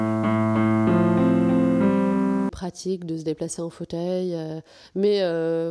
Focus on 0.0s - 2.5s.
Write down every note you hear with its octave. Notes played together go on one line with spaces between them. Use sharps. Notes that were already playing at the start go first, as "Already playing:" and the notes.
Already playing: A2
A2
A2
F3
C4
C4
G3
C4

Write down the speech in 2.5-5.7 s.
pratique de se déplacer en fauteuil. Euh, mais euh,